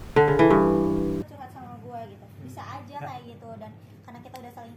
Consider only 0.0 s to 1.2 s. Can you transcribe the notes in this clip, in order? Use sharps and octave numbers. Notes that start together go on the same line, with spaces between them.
D3
C#3
E3
G2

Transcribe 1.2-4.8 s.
curhat sama gue gitu. Bisa aja Nah. kayak gitu. Dan karena kita udah saling